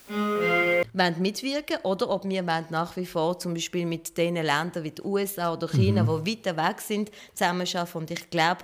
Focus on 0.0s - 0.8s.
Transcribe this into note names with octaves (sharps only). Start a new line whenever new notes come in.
G#3
F3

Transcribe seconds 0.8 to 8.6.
wollen, mitwirken oder ob wir wollen nach wie vor zum Beispiel mit den Ländern wie den USA oder China, mhm. die weiter weg sind, zusammenarbeiten. Und ich glaube,